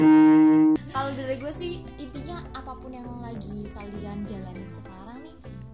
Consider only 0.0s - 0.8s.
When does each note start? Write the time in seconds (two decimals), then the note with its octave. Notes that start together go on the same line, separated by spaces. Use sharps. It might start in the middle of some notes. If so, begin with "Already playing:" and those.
Already playing: D#3